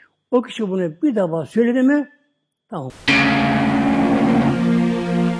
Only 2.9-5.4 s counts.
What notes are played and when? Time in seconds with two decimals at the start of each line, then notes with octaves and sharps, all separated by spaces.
3.09 D2 C#3
3.84 F3 A#3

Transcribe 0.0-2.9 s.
O kişi bunu bir defa söyledi mi tamam